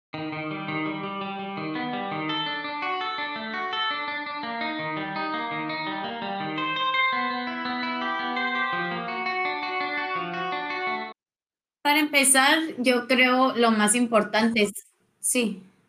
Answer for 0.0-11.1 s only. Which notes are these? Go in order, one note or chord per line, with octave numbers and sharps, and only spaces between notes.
D#3
D#3
G3
D#3
G3
G3
G3
G3
D#3
B3
G3
D#3
A4
D4
D4
F#4
A4
D4
A3
F#4
A4
D4
D4
D4
A#3
D#4
D#3
G3
D#4
A#3
D#3
D#4
G3
A#3
G3
D#3
C5
C5
C5
B3
B3
E4
B3
E4
G4
B3
C5
G4
F3
A#3
F#4
F#4
D4
F#4
D4
F#4
F3
F#4
D4
F#4
A3